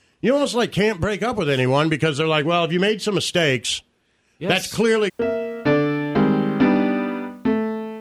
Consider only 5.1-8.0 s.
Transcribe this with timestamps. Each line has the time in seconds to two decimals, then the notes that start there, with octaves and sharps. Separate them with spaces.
5.19 A#3 E5
5.65 D3 A4 D5
6.15 D#3 G3 G#3 C4
6.60 G3 B3 D4 D#4 D5
7.45 A3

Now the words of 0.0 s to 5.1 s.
you almost like can't break up with anyone because they're like, well, if you made some mistakes, Yes. that's clearly